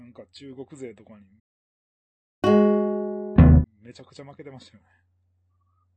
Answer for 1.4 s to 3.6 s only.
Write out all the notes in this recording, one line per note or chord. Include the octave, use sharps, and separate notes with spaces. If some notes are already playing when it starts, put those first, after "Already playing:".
G#3 F#4
F1 D#2 B3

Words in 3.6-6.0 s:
めちゃくちゃ負けてましたよね。